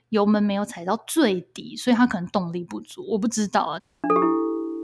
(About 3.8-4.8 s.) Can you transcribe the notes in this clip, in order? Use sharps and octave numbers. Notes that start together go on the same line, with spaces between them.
D4
A4
G4
E4